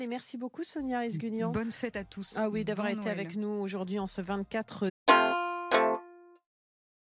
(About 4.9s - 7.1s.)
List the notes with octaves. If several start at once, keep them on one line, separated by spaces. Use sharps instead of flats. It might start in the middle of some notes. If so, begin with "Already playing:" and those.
C3 F3 A3 F4
C3 F3 A3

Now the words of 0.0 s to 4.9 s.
et merci beaucoup Sonia Esguignan. Bonne fête à tous. Ah oui, d'avoir Bon été Noël. avec nous aujourd'hui en ce 24